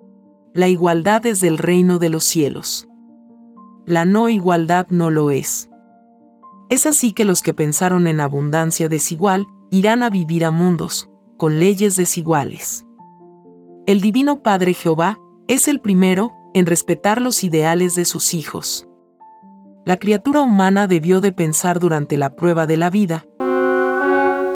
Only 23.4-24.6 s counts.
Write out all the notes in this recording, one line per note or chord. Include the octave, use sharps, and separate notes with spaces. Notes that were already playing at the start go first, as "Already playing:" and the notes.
Already playing: C4 F#4
C#4
F#4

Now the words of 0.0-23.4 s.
La igualdad es del reino de los cielos. La no igualdad no lo es. Es así que los que pensaron en abundancia desigual irán a vivir a mundos, con leyes desiguales. El Divino Padre Jehová es el primero en respetar los ideales de sus hijos. La criatura humana debió de pensar durante la prueba de la vida,